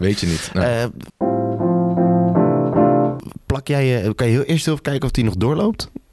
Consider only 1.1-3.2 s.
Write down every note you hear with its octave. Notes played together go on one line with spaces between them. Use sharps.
A2 G3 C4 F4
A2 F3 C4 F4
A2 F3 C4 F4
C3 E3 A3 D4 F4
C3 E3 A3 D4 F4